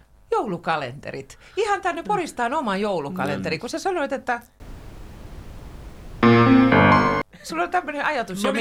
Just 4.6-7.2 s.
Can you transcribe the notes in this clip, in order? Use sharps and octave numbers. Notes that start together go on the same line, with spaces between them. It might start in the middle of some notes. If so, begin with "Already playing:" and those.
A#2
C4
G1
C6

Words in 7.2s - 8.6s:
sulla on tämmöinen ajatus No jo, niin.